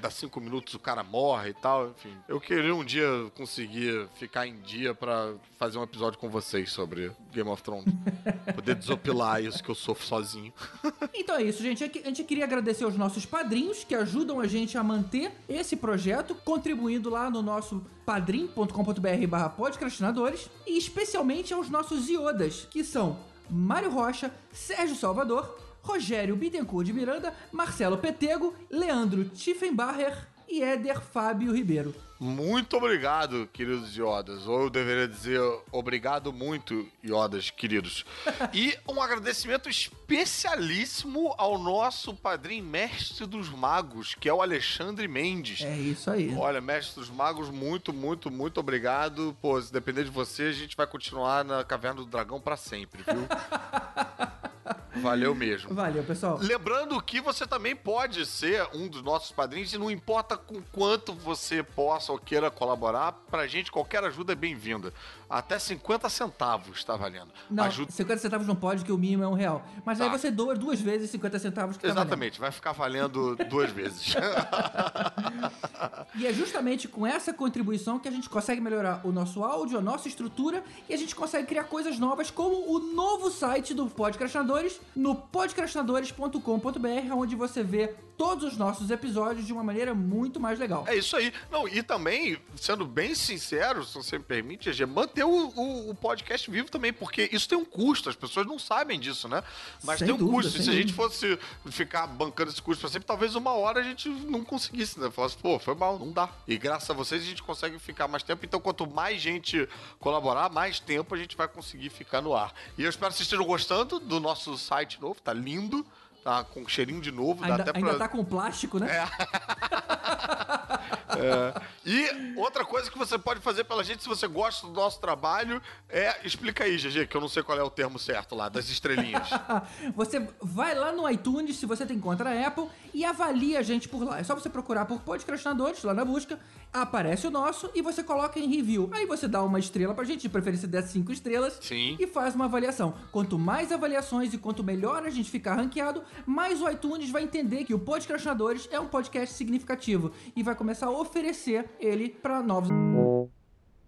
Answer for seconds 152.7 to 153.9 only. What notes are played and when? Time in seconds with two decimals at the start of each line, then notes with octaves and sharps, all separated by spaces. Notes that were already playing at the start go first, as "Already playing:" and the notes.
Already playing: D#3 G#3
152.93 B2